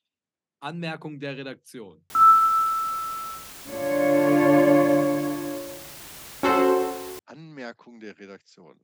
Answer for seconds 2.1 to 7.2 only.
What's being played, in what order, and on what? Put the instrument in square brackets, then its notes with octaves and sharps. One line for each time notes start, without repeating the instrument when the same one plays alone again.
[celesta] E6
[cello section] D3 D4 F4 C#5
[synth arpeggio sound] C#4 F#4 A4 C5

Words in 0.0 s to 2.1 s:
Anmerkung der Redaktion.